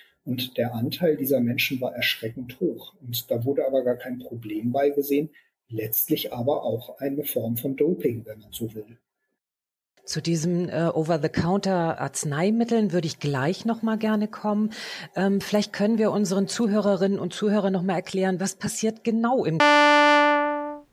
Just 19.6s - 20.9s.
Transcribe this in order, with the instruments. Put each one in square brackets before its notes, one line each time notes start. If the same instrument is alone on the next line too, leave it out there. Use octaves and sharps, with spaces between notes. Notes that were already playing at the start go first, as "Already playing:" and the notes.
Already playing: [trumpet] D4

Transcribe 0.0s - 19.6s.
Und der Anteil dieser Menschen war erschreckend hoch. Und da wurde aber gar kein Problem beigesehen, letztlich aber auch eine Form von Doping, wenn man so will. Zu diesen äh, Over-the-Counter-Arzneimitteln würde ich gleich noch mal gerne kommen. Ähm, vielleicht können wir unseren Zuhörerinnen und Zuhörern noch mal erklären, was passiert genau im